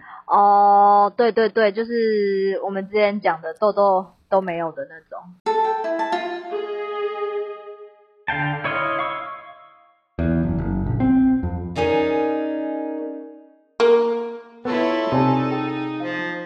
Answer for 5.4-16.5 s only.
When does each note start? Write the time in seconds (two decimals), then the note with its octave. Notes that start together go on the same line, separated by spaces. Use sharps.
5.46 A4
5.64 G5
5.84 E4
5.99 A5
6.12 F4
6.51 G#4 D#5
8.28 D3 F5 G5 A5
8.64 E4 C#5 D#5 F5 C6
8.99 F5 C#6 E6
10.19 E2
10.43 F#1
10.58 F#1
10.86 A#1
11.00 C4
11.43 F2
11.76 C#4 D#4 G#4 A#4 D5
13.80 A#3
14.65 B3 E4 F4 A4 C#5
15.12 C3 D#4 D5 G#5 A5
15.50 G#4 G5
16.00 F3 F5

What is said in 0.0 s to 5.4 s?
哦，对对对，就是我们之前讲的豆豆都没有的那种。